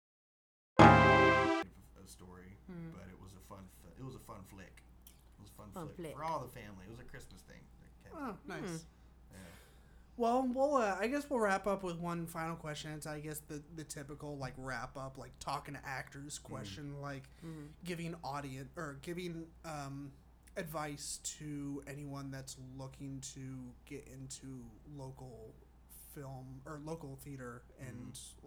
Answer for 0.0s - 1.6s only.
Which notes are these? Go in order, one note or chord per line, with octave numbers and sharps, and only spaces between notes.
D#2 A2 C#3 G3 G#3 E4 G4 C5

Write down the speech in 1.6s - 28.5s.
of a, a story, hmm. but it was a fun. Fi- it was a fun flick. It was a fun, Fun flick, flick. for all the family. It was a Christmas thing. that came out. oh hmm. nice Yeah. Well, um, we'll. Uh, I guess we'll wrap up with one final question. It's I guess the the typical like wrap up, like talking to actors hmm. question, like giving audience or giving um, advice to anyone that's looking to get into local film or local theater and mm-hmm.